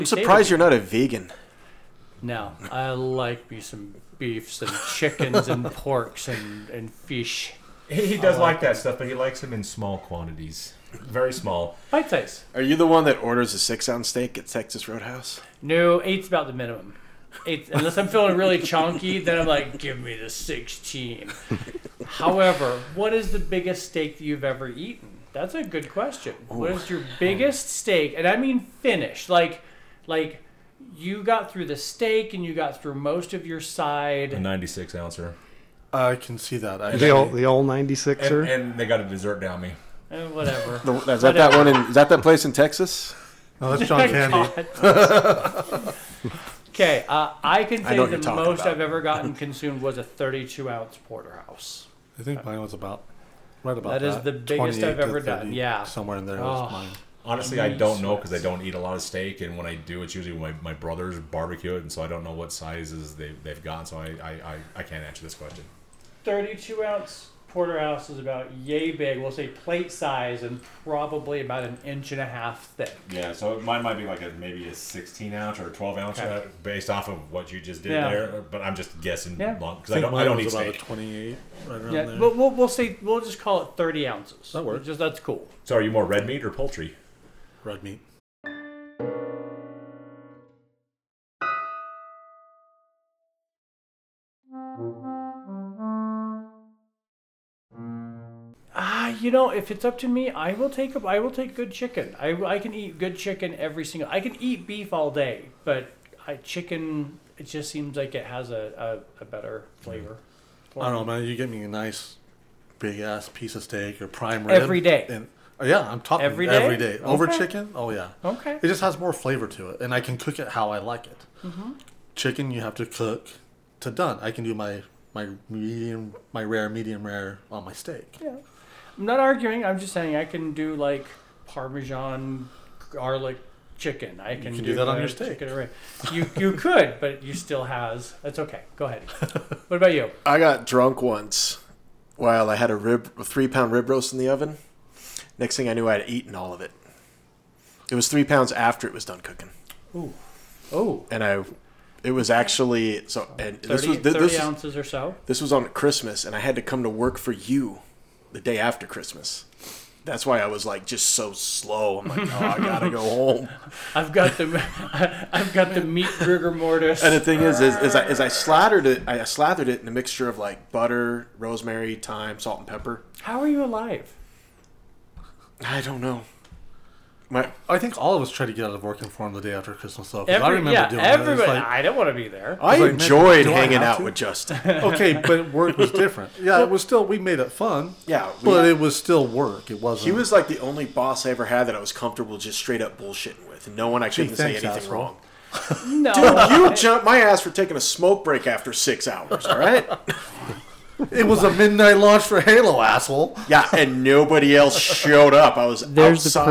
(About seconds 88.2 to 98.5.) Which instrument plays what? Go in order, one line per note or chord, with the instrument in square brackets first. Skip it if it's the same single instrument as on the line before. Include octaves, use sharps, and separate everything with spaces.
[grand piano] D4 A6
[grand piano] B2 C#4 D4 [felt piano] A#4 B4
[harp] E5 D#6 F#6
[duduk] C4
A#2
C4
G3
A3
[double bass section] A#2